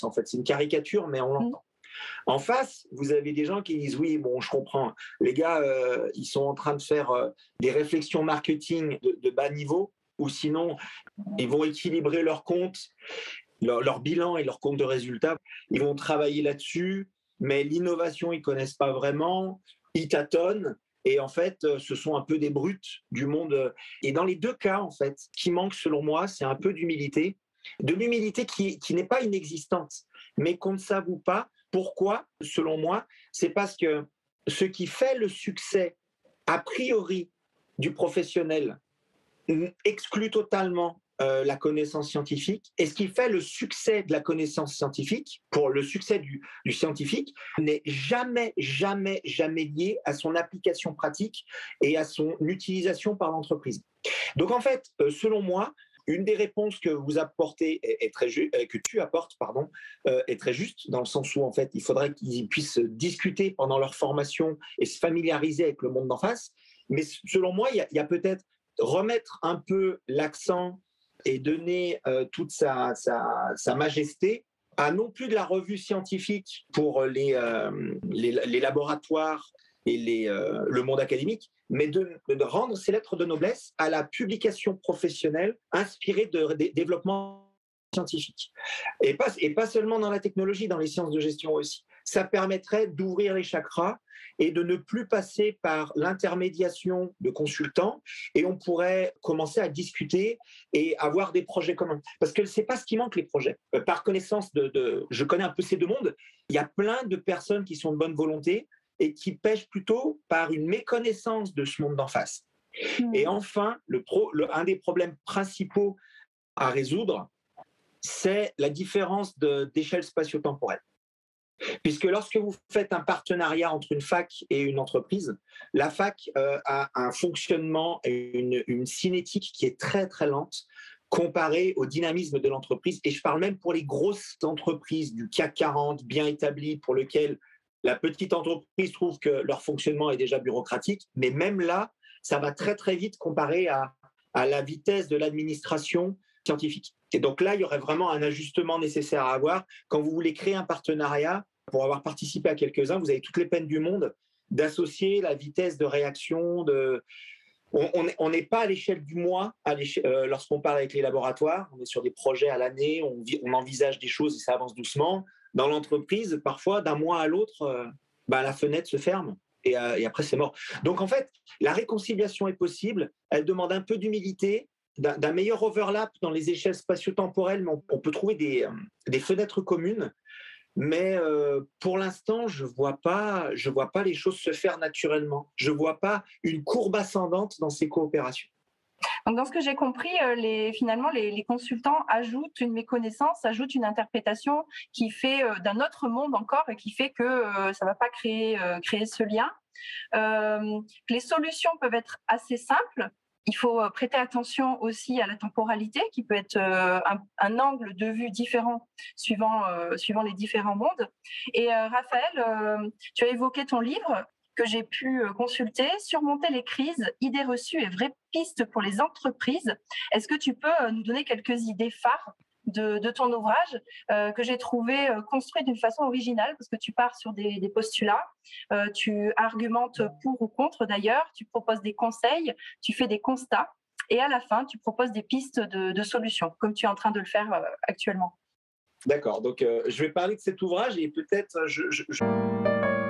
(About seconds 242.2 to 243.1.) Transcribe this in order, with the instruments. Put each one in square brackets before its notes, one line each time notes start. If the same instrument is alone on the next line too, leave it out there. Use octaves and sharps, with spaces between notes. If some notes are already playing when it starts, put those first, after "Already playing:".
Already playing: [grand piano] A2 G3 A#3 D5
D5
C#5